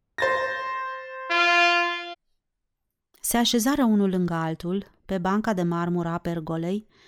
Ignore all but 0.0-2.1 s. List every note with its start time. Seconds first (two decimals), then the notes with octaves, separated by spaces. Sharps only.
0.18 C5 A6 A#6
1.30 F4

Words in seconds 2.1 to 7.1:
Se așezară unul lângă altul, pe banca de marmură a pergolei,